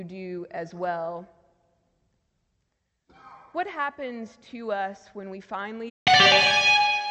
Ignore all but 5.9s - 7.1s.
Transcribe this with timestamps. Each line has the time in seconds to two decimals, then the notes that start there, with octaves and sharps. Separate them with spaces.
6.08 F#5
6.14 D5
6.20 G4
6.26 D5
6.32 G#5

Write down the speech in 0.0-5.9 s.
do as well? What happens to us when we finally